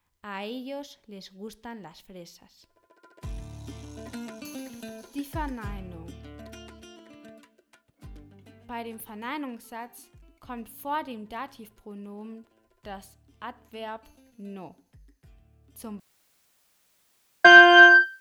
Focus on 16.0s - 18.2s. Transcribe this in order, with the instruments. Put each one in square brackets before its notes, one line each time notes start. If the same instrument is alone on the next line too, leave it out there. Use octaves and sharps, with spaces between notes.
[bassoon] F4 [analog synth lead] G6